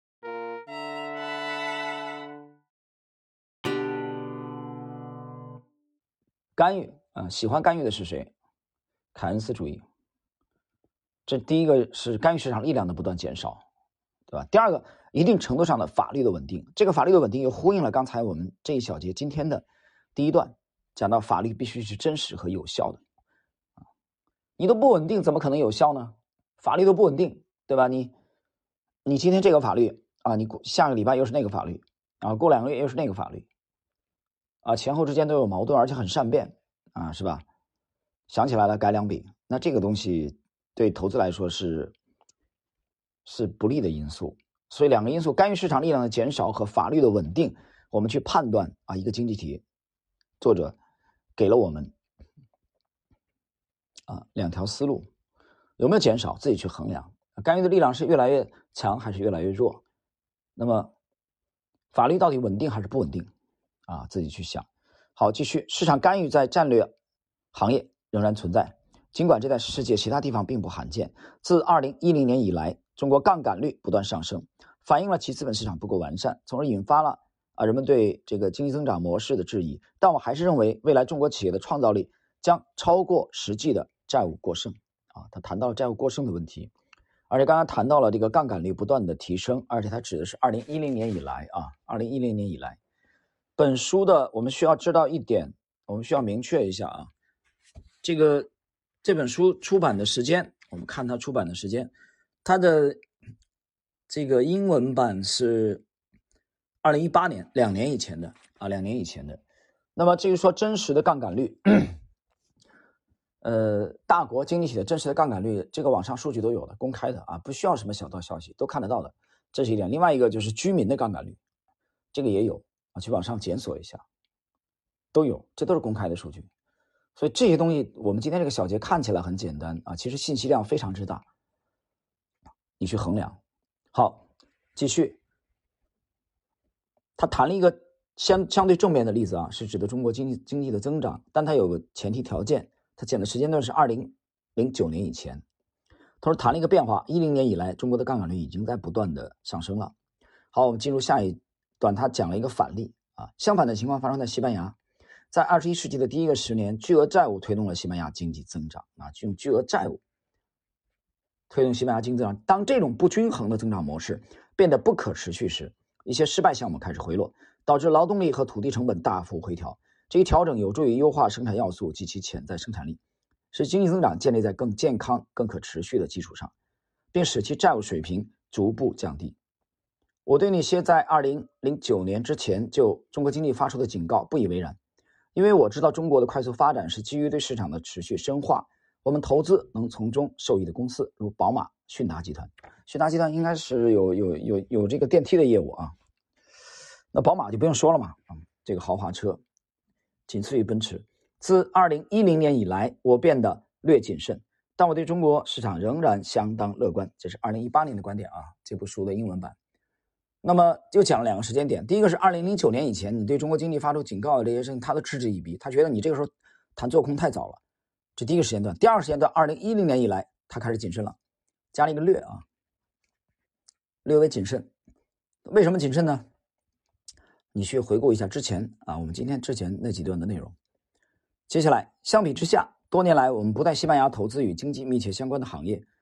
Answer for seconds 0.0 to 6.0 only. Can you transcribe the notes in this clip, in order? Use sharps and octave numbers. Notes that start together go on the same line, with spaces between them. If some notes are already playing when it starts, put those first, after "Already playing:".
A#2 A#4
D3 E5 A#5
F#5 A5 B5
B2 D3 D4 G4